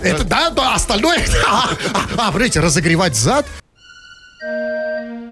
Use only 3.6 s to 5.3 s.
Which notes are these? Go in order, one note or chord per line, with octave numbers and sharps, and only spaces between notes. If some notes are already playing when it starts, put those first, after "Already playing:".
F6 F#6
A#3 D#5 G6